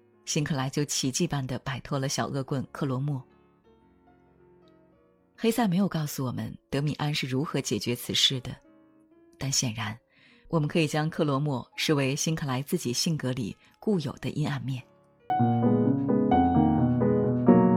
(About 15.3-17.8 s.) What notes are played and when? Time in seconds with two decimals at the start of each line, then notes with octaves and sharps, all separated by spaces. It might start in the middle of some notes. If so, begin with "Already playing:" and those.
Already playing: F#5
15.39 A#2
15.62 G#3 B3
15.85 C#3
16.09 G#3 B3
16.31 F2 F#5
16.55 D#3 A#3
16.78 B2
17.01 G#3 B3
17.24 B2
17.46 F#3 A#3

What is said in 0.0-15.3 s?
辛克莱就奇迹般的摆脱了小恶棍克罗莫。黑塞没有告诉我们德米安是如何解决此事的，但显然。我们可以将克罗莫视为辛克莱自己性格里固有的阴暗面，